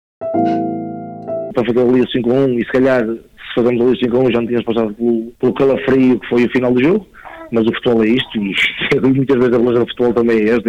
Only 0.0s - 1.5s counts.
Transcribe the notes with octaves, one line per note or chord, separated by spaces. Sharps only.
E5
A2 E3 G3 B3 F5
E5